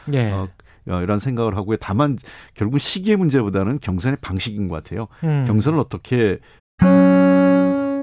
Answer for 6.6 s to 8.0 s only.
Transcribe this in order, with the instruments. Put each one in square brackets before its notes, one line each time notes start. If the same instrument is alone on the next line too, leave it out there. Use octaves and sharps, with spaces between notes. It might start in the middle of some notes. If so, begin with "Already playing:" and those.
[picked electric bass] F#3 [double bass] C#4